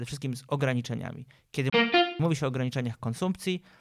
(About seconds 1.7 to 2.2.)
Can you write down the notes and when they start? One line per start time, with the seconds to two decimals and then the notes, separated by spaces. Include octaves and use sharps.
1.75 A#3
1.94 F4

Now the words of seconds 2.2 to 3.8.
mówi się o ograniczeniach konsumpcji,